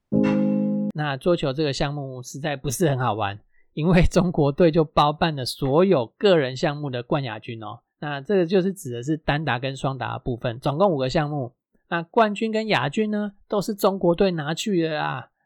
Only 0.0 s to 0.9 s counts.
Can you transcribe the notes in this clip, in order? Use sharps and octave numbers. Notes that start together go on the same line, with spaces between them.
D#3 G#3 C4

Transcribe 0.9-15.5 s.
那桌球这个项目实在不是很好玩，因为中国队就包办了所有个人项目的冠亚军哦。那这个就是指的是单打跟双打的部分，总共五个项目。那冠军跟亚军呢，都是中国队拿去的啊。